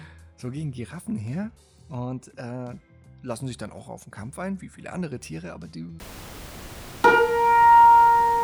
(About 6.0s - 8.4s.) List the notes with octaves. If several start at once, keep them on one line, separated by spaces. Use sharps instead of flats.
A#4